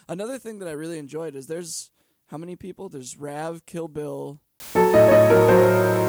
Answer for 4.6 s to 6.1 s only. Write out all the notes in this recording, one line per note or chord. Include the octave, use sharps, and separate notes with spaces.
F#3 A4
A2 D#5
C#5
A2 D#5
F#3 A#4
F#3 C5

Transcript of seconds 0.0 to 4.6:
Another thing that I really enjoyed is there's how many people? There's Rav, Kill Bill,